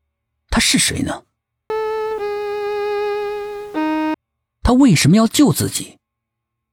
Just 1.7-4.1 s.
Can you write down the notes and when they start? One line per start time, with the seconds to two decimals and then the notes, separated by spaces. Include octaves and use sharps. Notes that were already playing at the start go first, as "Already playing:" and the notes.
Already playing: A4
2.20 G#4
3.75 D#4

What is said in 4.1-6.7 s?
他为什么要救自己？